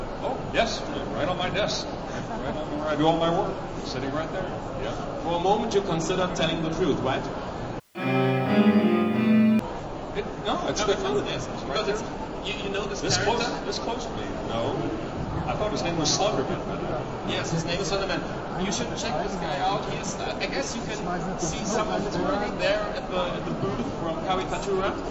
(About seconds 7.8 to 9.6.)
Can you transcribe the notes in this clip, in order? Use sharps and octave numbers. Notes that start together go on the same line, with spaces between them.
C3 F#3
G2 G#3 A3
F3
B2 A3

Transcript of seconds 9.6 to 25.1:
It, no, it's No, good it's on the desk It's because right it's you, you know this, This character. close, this close to me. No. I thought his name was Slenderman. Yes, his name is Sonderman. You should check this guy out. He's, uh, I guess you can see some of his work there at the, at the booth from Caricatura.